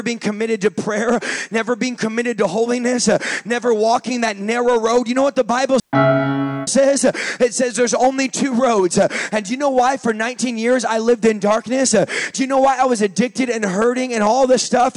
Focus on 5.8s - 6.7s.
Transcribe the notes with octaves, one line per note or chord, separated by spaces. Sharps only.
C#3 E5 F6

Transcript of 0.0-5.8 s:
being committed to prayer, never being committed to holiness, uh, never walking that narrow road. You know what the Bible